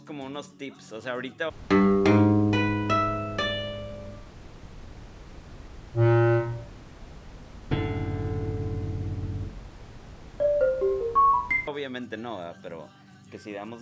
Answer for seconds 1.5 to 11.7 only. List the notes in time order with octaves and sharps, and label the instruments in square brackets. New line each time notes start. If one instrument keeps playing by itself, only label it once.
[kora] G2
G#2
B4
E5
D5
[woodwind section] A#2
[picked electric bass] F#1 A2 D3
[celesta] D5
C5
G4
A#4
C#6
B5
C7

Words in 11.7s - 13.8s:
obviamente no, pero que si damos